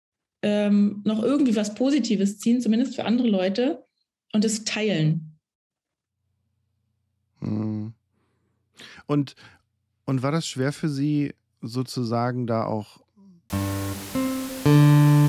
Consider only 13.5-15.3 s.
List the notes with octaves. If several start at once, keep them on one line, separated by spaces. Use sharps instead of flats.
G2
C4
D3